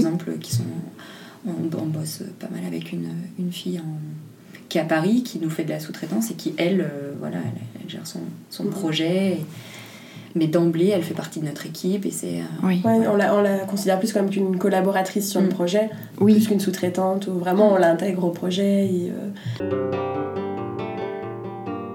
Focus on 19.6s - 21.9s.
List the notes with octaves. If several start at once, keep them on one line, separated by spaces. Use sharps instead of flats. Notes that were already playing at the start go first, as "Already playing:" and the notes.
Already playing: G2 F#3
C3
G3 A#3
D3
G3
A#2
G3 A3
G3 A3
A#2
G3
G2 A#3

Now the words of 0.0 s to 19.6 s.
exemple, qui sont. On, on bosse pas mal avec une, une fille en- qui est à Paris, qui nous fait de la sous-traitance et qui, elle, euh, voilà, elle, elle gère son, son projet. et- mais d'emblée, elle fait partie de notre équipe et c'est. euh, Oui. ouais, on, la, on la considère plus comme qu'une collaboratrice sur le Mm. projet, plus qu'une sous-traitante, ou vraiment on l'intègre au projet, et, euh,